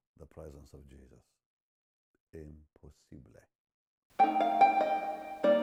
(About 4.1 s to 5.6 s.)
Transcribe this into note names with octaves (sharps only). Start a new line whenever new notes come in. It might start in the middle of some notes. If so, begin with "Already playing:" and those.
A3 D#4 G5
F5
G5
D#5
G3 A#3 D#4 D5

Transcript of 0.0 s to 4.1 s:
the presence of Jesus. Impossible.